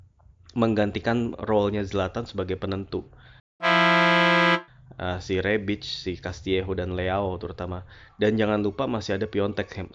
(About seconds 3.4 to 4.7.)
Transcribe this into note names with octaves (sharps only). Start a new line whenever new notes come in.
F3 E4